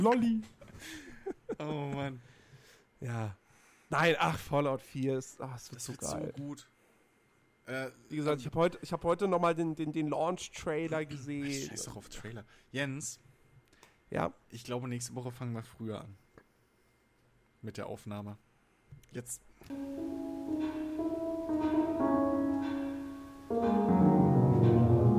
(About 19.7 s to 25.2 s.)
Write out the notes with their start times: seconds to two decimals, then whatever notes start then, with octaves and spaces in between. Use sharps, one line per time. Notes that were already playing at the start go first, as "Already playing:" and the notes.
Already playing: C#4
19.97 E4
20.48 D#4
20.99 E4
21.49 D#4
21.61 D#4
21.74 E4
21.87 D#4
22.00 C#4
23.50 A#3
23.62 G#3
23.75 G#3
23.88 F#3
24.01 D#3
24.18 C#3
24.35 B2
24.51 A#2
24.63 A#2
24.76 A#2
24.89 B2
25.01 G#3